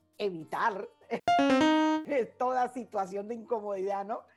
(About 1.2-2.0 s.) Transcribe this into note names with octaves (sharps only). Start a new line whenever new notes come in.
F5
C#4
C4
D#4